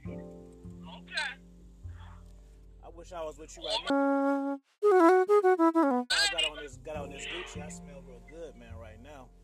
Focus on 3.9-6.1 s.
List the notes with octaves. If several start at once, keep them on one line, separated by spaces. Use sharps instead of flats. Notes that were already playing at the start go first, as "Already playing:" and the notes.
Already playing: C#4
G#4
F#4
E4
F#4
G#4
F#4
E4
E4
C#4
B3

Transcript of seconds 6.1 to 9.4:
I got on this got on this Gucci. I smell real good, man, right now.